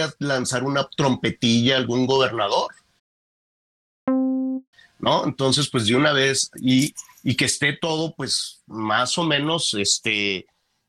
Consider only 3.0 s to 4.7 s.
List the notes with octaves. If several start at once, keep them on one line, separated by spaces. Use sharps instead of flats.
C4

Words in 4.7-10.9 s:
¿no? Entonces, pues de una vez, y, y que esté todo, pues más o menos, este,